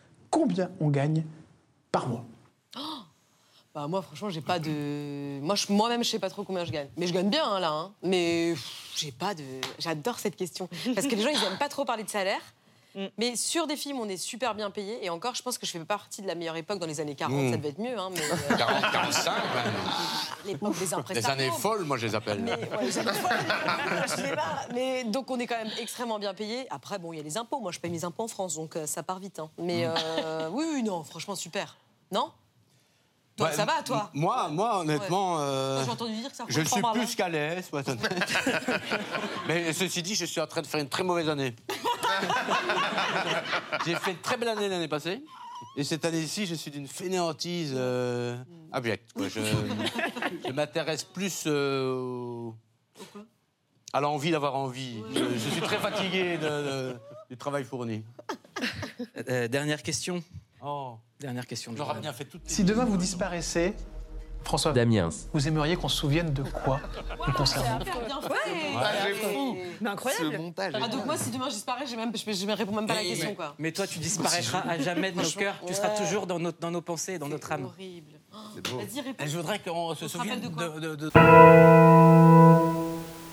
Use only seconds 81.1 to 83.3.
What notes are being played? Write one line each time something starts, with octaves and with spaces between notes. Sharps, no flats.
E3 A#4 B4 E5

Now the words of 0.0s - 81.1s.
combien on gagne par mois Bah moi franchement j'ai pas de moi je- moi-même je sais pas trop combien je gagne. Mais je gagne bien hein, là hein. mais j'ai pas de j'adore cette question. Parce que les gens ils aiment pas trop parler de salaire Mais sur des films, on est super bien payé. Et encore, je pense que je fais partie de la meilleure époque dans les années 40. Ça devait être mieux, hein, mais euh, 40, 45, même. l'époque des Les impresario. années folles, moi je les appelle. Mais, ouais, les années folles, je sais pas. Mais donc on est quand même extrêmement bien payé. Après, bon, il y a les impôts. Moi, je paye mes impôts en France, donc euh, ça part vite. hein. Mais euh, oui, oui, non, franchement, super. Non? Toi, Ouais, ça va, toi? Moi, moi honnêtement. euh, J'ai entendu dire que ça Je suis plus qu'à l'aise. Mais ceci dit, je suis en train de faire une très mauvaise année. J'ai fait une très belle année l'année passée. Et cette année-ci, je suis d'une fainéantise euh, abjecte. quoi. Je, je m'intéresse plus euh, au- à l'envie d'avoir envie. Je, je suis très fatigué de- de- du travail fourni. Euh, dernière question. Oh, Dernière question. de j'aurais bien fait toutes les- Si demain vous disparaissez, François, Damiens. vous aimeriez qu'on se souvienne de quoi nous concernant fou. Mais Ce incroyable. montage. Ah, donc moi, si demain je disparais, je, même, je, je me réponds même pas à la Mais- question, quoi. Mais toi, tu disparaîtras à jamais de nos cœurs. Tu seras ouais. toujours dans nos, dans nos pensées, dans notre âme. horrible. Oh, C'est beau. Vas-y, réponds. Et Je voudrais qu'on se On se rappelle souvienne de quoi de, de- de-